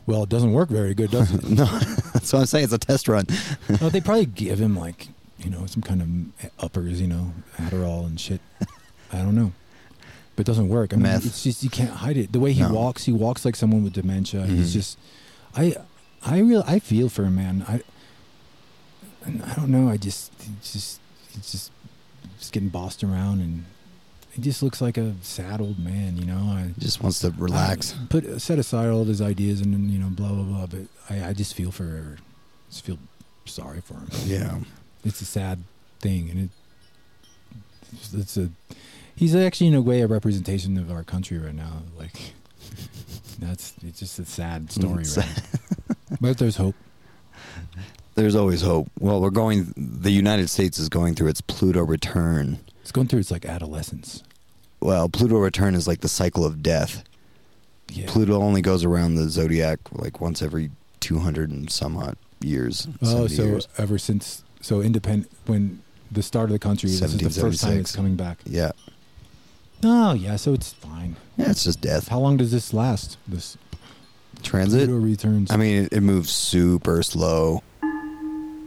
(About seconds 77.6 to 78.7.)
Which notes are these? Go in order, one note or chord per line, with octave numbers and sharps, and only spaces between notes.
D#4